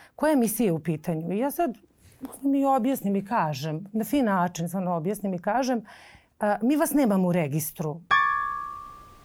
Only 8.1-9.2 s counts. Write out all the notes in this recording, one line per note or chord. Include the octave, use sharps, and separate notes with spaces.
C#6 D6 G#6 A6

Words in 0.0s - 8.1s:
Koja emisija je u pitanju? I ja sad mi objasnim i kažem, na fin način sam objasnim i kažem, a, mi vas nemamo u registru.